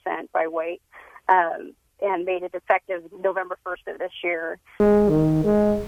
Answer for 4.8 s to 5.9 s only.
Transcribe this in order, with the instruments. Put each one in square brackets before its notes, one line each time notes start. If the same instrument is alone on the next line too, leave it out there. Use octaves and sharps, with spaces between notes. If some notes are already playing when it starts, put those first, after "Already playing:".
Already playing: [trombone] G#3
D#3
G#3